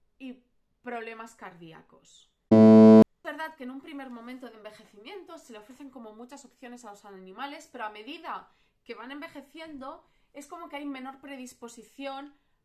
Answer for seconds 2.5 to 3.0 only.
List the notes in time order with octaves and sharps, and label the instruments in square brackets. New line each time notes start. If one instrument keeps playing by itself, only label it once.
[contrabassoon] A2